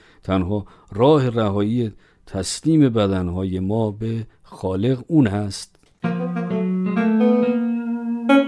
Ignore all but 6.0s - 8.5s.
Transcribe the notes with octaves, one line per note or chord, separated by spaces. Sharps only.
F3 A#3
B3
A#3
F#3 A3
G#3
A3 A#3
B3
A#3
C#4